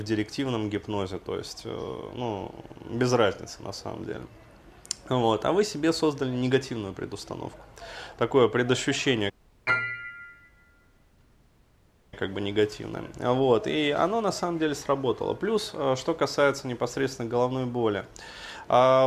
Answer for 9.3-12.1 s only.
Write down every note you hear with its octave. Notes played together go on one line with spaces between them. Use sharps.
F6 B6 C7 D7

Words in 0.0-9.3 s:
директивном гипнозе, то есть, э, ну, без разницы на самом деле. Вот. А вы себе создали негативную предустановку. Такое предощущение